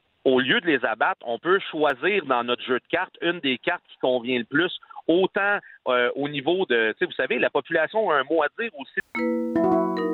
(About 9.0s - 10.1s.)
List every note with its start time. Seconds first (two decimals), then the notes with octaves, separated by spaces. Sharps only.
9.15 A#3 E4 B4
9.56 F#3 E4
9.64 F#4
9.72 E4
9.97 D#4 A#4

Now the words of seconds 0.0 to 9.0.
au lieu de les abattre, on peut choisir dans notre jeu de cartes une des cartes qui convient le plus autant euh, au niveau de, vous savez, la population a un mot à dire aussi